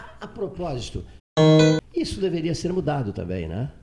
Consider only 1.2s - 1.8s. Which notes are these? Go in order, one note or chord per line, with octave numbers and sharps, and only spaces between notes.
D#3
B4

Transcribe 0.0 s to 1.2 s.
A propósito,